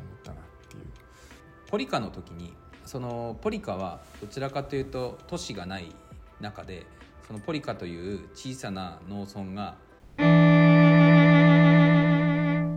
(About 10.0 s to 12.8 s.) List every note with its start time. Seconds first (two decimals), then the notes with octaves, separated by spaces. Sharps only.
10.19 E3 D4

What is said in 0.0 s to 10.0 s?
たなっていう。ポリカの時にそのポリカはどちらかというと都市がない中でそのポリカという小さな農村が